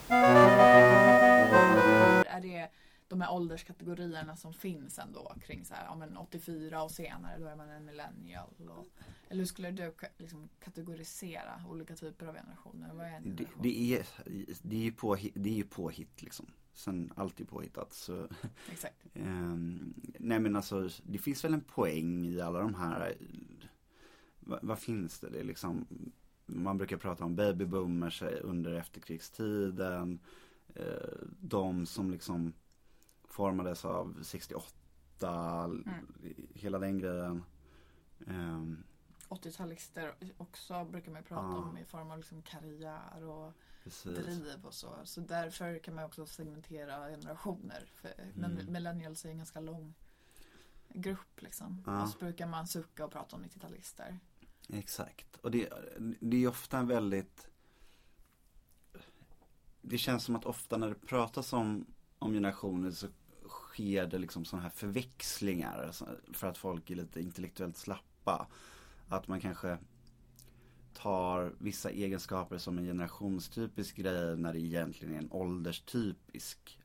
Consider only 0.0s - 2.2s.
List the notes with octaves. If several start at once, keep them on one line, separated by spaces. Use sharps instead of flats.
B3 F5
B2 C#5
D5
G3 D#5
B3 D#5
B2
G3
B3
B3
A2
F#3 C5
A2
B4
A2
F#3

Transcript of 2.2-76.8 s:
Är det de här ålderskategorierna som finns ändå kring så här, ja, men 84 och senare, då är man en millennial. Och, eller hur skulle du liksom kategorisera olika typer av generationer? Vad är en Det, generation? det, är, det är ju på, det är ju påhitt liksom. Sen alltid påhittat så Exakt. ehm, Nej men alltså det finns väl en poäng i alla de här vad, vad finns det? Det är liksom Man brukar prata om babyboomers under efterkrigstiden eh, De som liksom formades av 68 Hela den grejen Ehm, 80-talister också brukar man prata Ja. om i form av liksom karriär och Precis. driv och så. Så därför kan man också segmentera generationer. För, Mm. millennials är en ganska lång grupp liksom. Ja. Och så brukar man sucka och prata om 90-talister. Exakt. Och det, det är ofta en väldigt Det känns som att ofta när det pratas om, om generationer så sker det liksom sådana här förväxlingar så- för att folk är lite intellektuellt slappa. Att man kanske tar vissa egenskaper som en generationstypisk grej när det egentligen är en ålderstypisk.